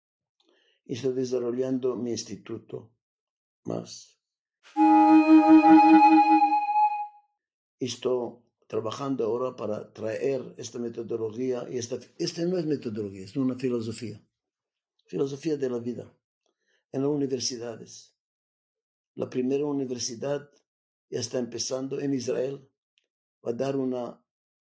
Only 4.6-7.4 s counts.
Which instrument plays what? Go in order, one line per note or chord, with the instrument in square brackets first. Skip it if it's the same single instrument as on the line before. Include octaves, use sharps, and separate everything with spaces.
[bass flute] D#4 [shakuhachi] G#5